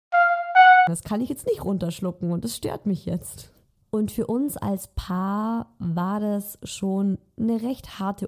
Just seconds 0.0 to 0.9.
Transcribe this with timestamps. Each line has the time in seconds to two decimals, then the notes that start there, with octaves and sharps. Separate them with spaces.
0.13 F5
0.55 F#5